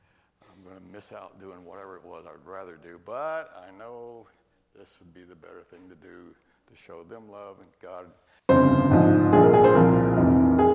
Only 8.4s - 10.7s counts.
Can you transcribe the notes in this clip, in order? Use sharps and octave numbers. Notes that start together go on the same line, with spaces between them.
G1 F2 C#3 C5
A#1 G#2 F3
A#1 A#2 F3 G#4
A#4
G#4
C5
C2 A#2 F3 A#4
F1 F2 C3 E3
G#4